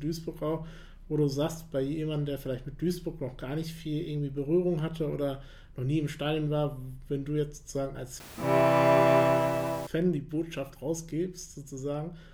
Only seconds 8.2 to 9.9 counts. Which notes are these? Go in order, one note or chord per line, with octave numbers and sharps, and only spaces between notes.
C3 E3 G3 E5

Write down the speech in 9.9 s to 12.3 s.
Fan die Botschaft rausgibst, sozusagen,